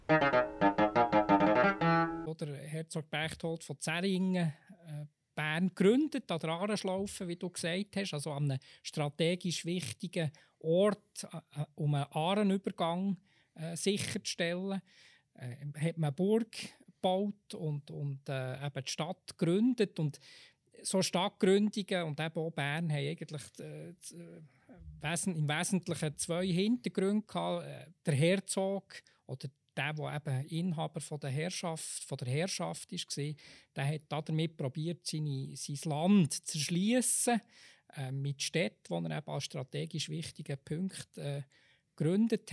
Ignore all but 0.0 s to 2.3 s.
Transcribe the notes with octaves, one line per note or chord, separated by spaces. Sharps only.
D#3
C#3
B2
G2
G#2
A#2
G#2
G2
G2
G#2
B2
G3
E3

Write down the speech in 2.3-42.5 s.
oder Herzog Berchtold von Zeringen äh, Bern gegründet, an der Ahrenschlaufe, wie du gesagt hast, also an einem strategisch wichtigen Ort, um einen Ahrenübergang äh, sicherzustellen. Äh, hat man eine Burg gebaut und, und äh, eben die Stadt gegründet. Und so Stadtgründungen und eben auch Bern haben eigentlich äh, äh im Wesentlichen zwei Hintergründe gehabt. Äh, der Herzog oder der, der eben Inhaber von der Herrschaft, von der Herrschaft war, der hat damit probiert, sein Land zu erschließen äh, mit Städten, die er eben als strategisch wichtige Punkte äh, gegründet